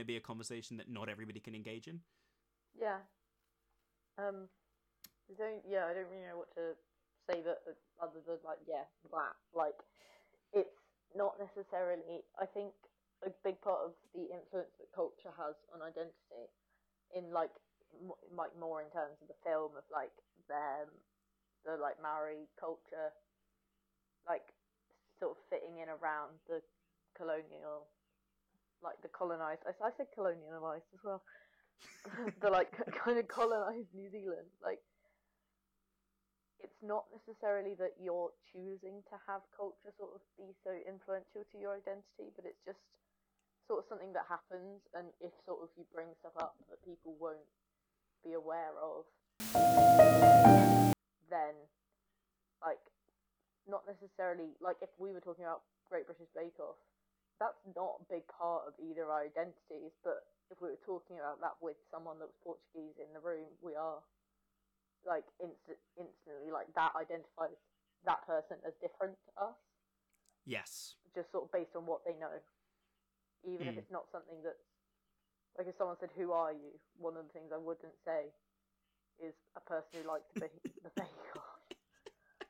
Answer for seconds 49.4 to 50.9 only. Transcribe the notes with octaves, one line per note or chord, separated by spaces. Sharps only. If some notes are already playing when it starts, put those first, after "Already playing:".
Already playing: A3
F5
F5
D#5
F5
A#2 G3 D4 G5